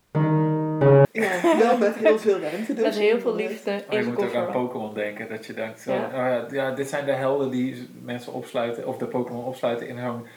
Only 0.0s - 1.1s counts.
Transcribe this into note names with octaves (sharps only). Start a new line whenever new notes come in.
D#3
C#3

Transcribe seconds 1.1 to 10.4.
Ja, wel met heel veel ruimte. Dus heel veel liefde in Maar je moet ook aan. Pokémon denken. Dat je denkt, Ja. oh ja, dit zijn de helden die mensen opsluiten, of de Pokémon opsluiten in zo'n